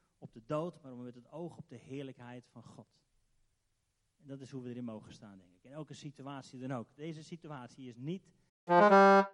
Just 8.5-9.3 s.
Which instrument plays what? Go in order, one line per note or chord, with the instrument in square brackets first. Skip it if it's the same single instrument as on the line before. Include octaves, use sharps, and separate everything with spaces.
[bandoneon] F3
G#3
G3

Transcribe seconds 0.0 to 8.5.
op de dood, maar met het oog op de heerlijkheid van God. En dat is hoe we erin mogen staan, denk ik. In elke situatie dan ook. Deze situatie is niet